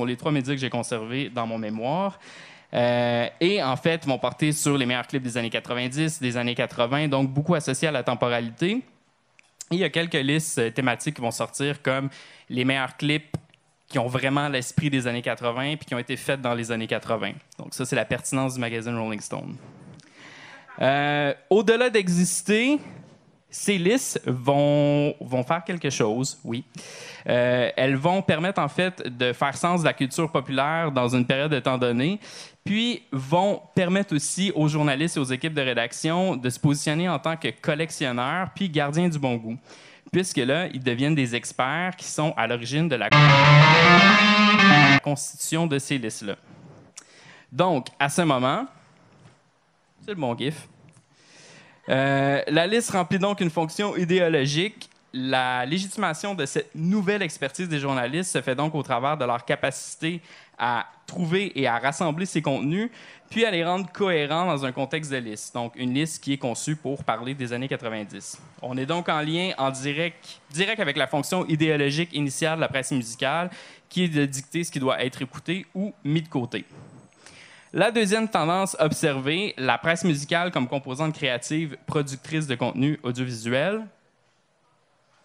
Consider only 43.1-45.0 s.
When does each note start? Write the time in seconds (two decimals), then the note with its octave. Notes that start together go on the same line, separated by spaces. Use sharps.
43.12 D3
43.28 C#3
43.44 D3
43.61 D#3
43.73 E3
43.85 F3
43.97 G3
44.09 G#3
44.59 G3
44.70 D3
44.83 C#3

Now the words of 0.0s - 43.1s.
les trois médias que j'ai conservés dans mon mémoire. Euh, et en fait, vont porter sur les meilleurs clips des années 90, des années 80, donc beaucoup associés à la temporalité. Il y a quelques listes euh, thématiques qui vont sortir comme les meilleurs clips qui ont vraiment l'esprit des années 80 puis qui ont été faits dans les années 80. Donc ça, c'est la pertinence du magazine Rolling Stone. Euh, Au-delà d'exister, ces listes vont, faire quelque chose, oui. Euh, elles vont permettre en fait de faire sens de la culture populaire dans une période de temps donné, puis vont permettre aussi aux journalistes et aux équipes de rédaction de se positionner en tant que collectionneurs puis gardiens du bon goût, puisque là, ils deviennent des experts qui sont à l'origine de la